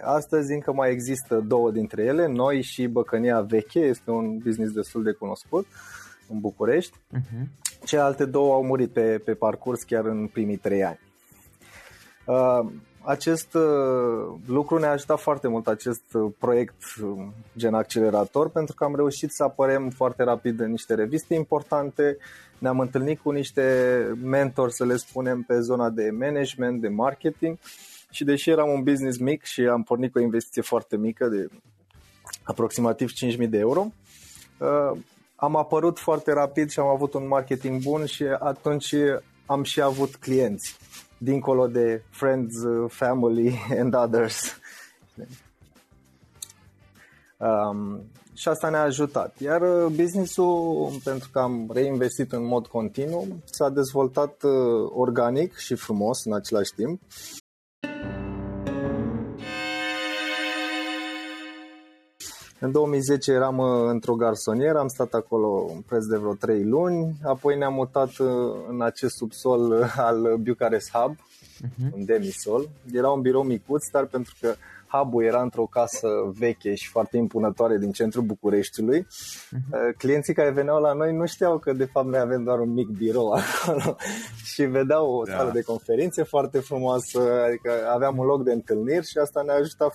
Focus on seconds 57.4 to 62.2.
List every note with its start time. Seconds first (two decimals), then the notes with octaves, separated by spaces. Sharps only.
57.84 D4
58.02 B1 G2
58.67 C#3
58.83 A#1 D#2 A2
59.43 D#4 C5 F#5 A6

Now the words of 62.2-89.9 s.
În 2010 eram într-o garsonieră, am stat acolo preț de vreo 3 luni, apoi ne-am mutat în acest subsol al Bucharest Hub, uh-huh. un demisol. Era un birou micuț, dar pentru că hub era într-o casă veche și foarte impunătoare din centrul Bucureștiului. Uh-huh. Clienții care veneau la noi nu știau că de fapt noi avem doar un mic birou acolo și vedeau o da. sală de conferințe foarte frumoasă, adică aveam un loc de întâlniri și asta ne-a ajutat